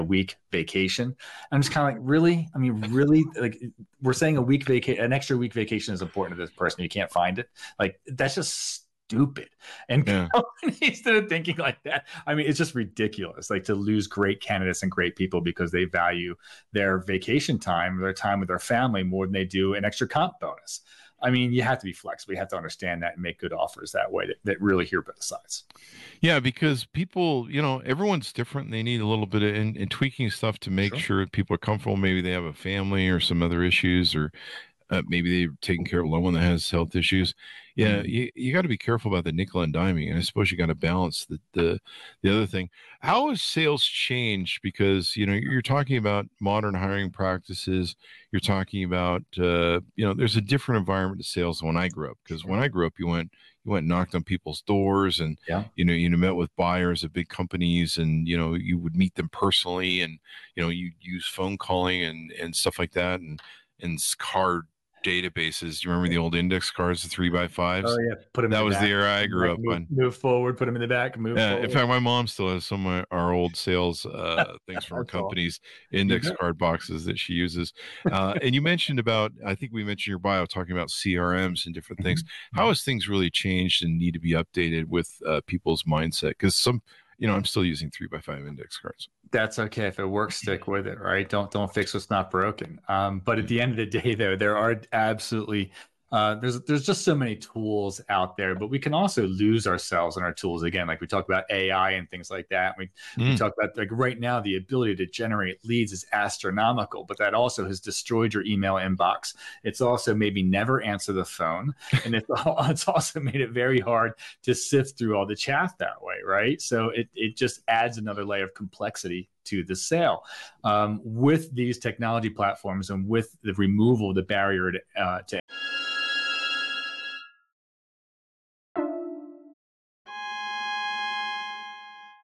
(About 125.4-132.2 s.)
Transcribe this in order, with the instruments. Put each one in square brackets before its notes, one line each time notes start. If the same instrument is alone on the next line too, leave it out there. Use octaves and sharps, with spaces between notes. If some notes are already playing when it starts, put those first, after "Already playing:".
[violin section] E6 F6 G#6
[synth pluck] D4 D#4 F4 E5
[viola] G#5 C6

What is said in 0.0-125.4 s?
week vacation. I'm just kind of like, really? I mean, really? Like, we're saying a week vacation, an extra week vacation is important to this person. You can't find it. Like, that's just stupid. And Yeah. that are thinking like that, I mean, it's just ridiculous. Like to lose great candidates and great people because they value their vacation time, their time with their family more than they do an extra comp bonus. I mean, you have to be flexible. You have to understand that and make good offers that way that, that really hear both sides. Yeah, because people, you know, everyone's different. They need a little bit of in, in tweaking stuff to make Sure. sure people are comfortable. Maybe they have a family or some other issues, or uh, maybe they're taking care of a loved one that has health issues. Yeah, you, you got to be careful about the nickel and diming. And I suppose you got to balance the, the the other thing. How has sales changed? Because you know you're talking about modern hiring practices. You're talking about uh, you know there's a different environment to sales than when I grew up. Because when I grew up, you went you went and knocked on people's doors and yeah. you know you met with buyers of big companies and you know you would meet them personally and you know you use phone calling and and stuff like that and and card databases you remember the old index cards the three by fives Oh yeah, put them. that was the, the era i grew Like, up move, on Move forward, put them in the back. Move. yeah, forward. in fact, my mom still has some of our old sales uh, things from our company's index Yeah. card boxes that she uses. Uh, and you mentioned about, I think we mentioned your bio talking about CRMs and different things. Mm-hmm. How has things really changed and need to be updated with uh, people's mindset? Because some, you know, I'm still using three by five index cards. That's okay if it works. Stick with it, right? Don't don't fix what's not broken. Um, but at the end of the day, though, there are absolutely uh, there's there's just so many tools out there, but we can also lose ourselves in our tools again. Like we talk about AI and things like that. We, mm. we talk about like right now the ability to generate leads is astronomical, but that also has destroyed your email inbox. It's also maybe never answer the phone, and it's it's also made it very hard to sift through all the chat that way, right? So it it just adds another layer of complexity to the sale. Um, with these technology platforms and with the removal of the barrier to, uh, to